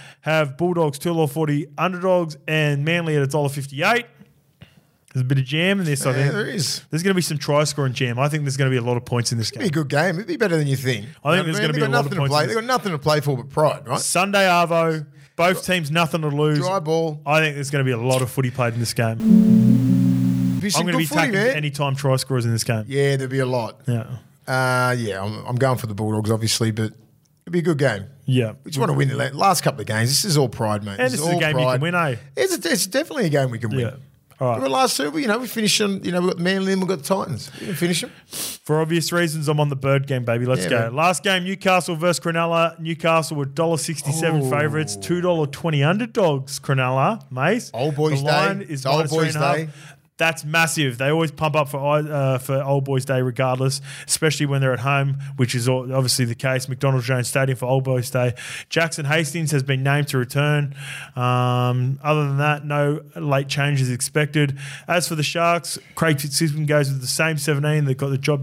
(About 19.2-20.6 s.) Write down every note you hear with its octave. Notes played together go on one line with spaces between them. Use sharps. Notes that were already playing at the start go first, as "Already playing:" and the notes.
Already playing: A3
F#3
B2
C4
F#3